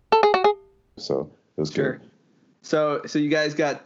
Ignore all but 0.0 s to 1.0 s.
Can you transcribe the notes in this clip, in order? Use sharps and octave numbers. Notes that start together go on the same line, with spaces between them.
A4
G#4
F#4
G#4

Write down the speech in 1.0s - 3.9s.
So it was Sure. good. So, so you guys got